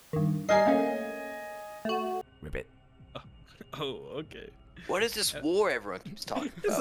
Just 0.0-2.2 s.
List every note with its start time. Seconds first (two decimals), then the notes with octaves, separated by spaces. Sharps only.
0.13 G2 D#3
0.49 G3 A#4 D#5 G#5 C7
0.66 A3 A#3 C#4
1.85 A3 F#4